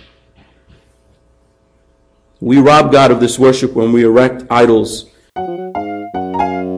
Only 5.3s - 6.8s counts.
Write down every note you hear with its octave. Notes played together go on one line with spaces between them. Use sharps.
F#3 F#5
F3
F#3
G#2 F5
F#2 F#5
A#5
F5 G#5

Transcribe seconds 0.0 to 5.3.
We rob God of this worship when we erect idols